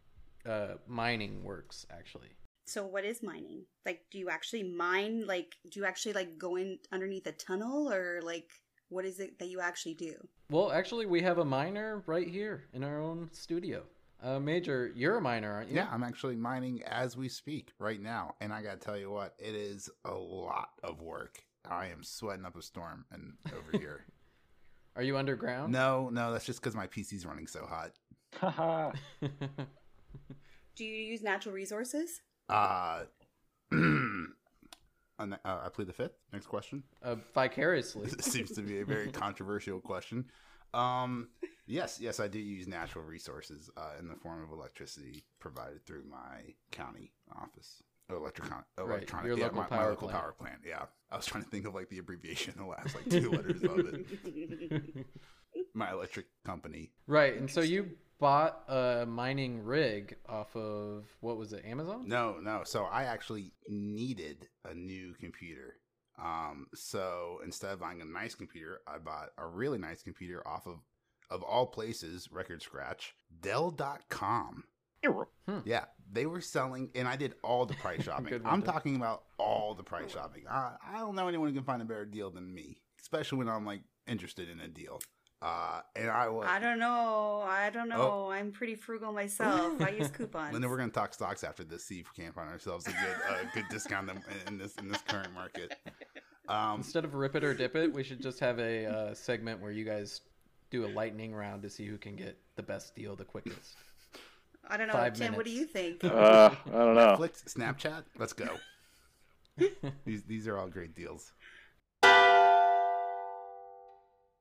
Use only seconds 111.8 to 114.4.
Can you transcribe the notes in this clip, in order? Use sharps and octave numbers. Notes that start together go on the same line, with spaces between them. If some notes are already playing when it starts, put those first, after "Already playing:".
G4 B4 F5 A5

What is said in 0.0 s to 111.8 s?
uh, mining works actually. So what is mining? Like do you actually mine like do you actually like go in underneath a tunnel or like what is it that you actually do? Well, actually, we have a miner right here in our own studio. Uh, Major, you're a miner, aren't you? Yeah, I'm actually mining as we speak right now. And I got to tell you what, it is a lot of work. I am sweating up a storm and over here. Are you underground? no, no, that's just because my PC's running so hot. Haha. Do you use natural resources? Uh, uh, I plead the fifth. Next question. Uh, vicariously. This seems to be a very controversial question. Um, yes, yes, I do use natural resources uh, in the form of electricity provided through my county office. Electricon- electronic, your yeah, local my, my local plant. power plant. Yeah, I was trying to think of like the abbreviation, the last like two letters of it. my electric company. Right, and so you bought a mining rig off of what was it, Amazon? No, no. So I actually needed a new computer. Um, so instead of buying a nice computer, I bought a really nice computer off of, of all places, Record Scratch, Dell.com. Yeah, they were selling, and I did all the price shopping. I'm talking about all the price shopping. I, I don't know anyone who can find a better deal than me, especially when I'm like interested in a deal. Uh, and I was. I don't know. I don't know. Oh. I'm pretty frugal myself. I use coupons. Linda, we're going to talk stocks after this. See if we can't find ourselves a good, uh, good discount in, in this in this current market. Um, Instead of rip it or dip it, we should just have a uh, segment where you guys do a lightning round to see who can get the best deal the quickest. I don't know, Five Tim. What do you think? Uh, I don't know. Netflix, Snapchat, let's go. these these are all great deals.